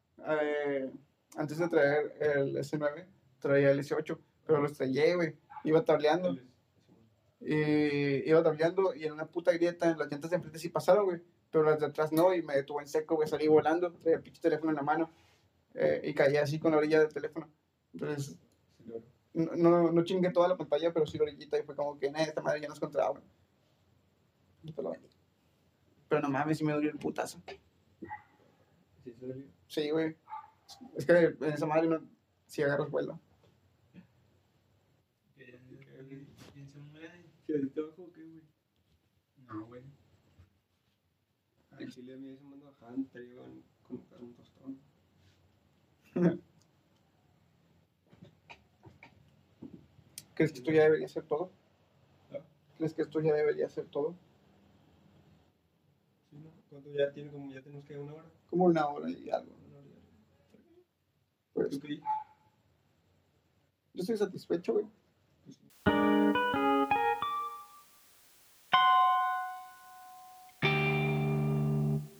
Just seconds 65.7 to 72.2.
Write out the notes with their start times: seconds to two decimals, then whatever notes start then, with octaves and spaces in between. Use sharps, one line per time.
65.87 G#3 D4 A#4 D5
66.35 B4
66.54 C#4 G#4
66.91 A#4 G#5
67.22 D6
68.73 F#5 C6
70.63 D2 G4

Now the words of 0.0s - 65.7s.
eh, antes de traer el S9, traía el S8, pero lo estrellé, güey. Iba tableando, y iba tableando y en una puta grieta en las llantas de enfrente sí pasaron, güey. Pero las de atrás no, y me detuvo en seco, güey, salí volando, traía el pinche teléfono en la mano, eh, y caí así con la orilla del teléfono. Entonces, no, no, no chingué toda la pantalla, pero sí la orillita, y fue como que, esta madre ya no es contra agua. Y te lo vendo. Pero no mames, sí me dolió el putazo. Sí, dolió. Sí, güey. Es que en esa madre no, si agarras vuelo. Que ya- ¿Quién se muere? ¿Sí, así te bajó o qué, güey? No, güey. Al chile a mí se me digo, en- con con un tostón. ¿Crees que esto ya debería ser todo? ¿Ah? ¿Crees que esto ya debería ser todo? Sí, ¿no? ¿Cuánto ya tiene? Como ya tenemos que una hora. Como una hora y algo. Una hora y algo. Pues, yo estoy satisfecho, güey. Pues.